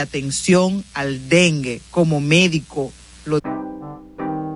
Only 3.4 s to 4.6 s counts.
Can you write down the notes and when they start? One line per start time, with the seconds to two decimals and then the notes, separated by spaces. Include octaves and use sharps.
3.44 C3 G3 C4 D#4 G4 B4
3.81 D3
4.18 D#3 G3 C4 D#4 G4 B4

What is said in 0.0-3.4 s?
atención al dengue, como médico lo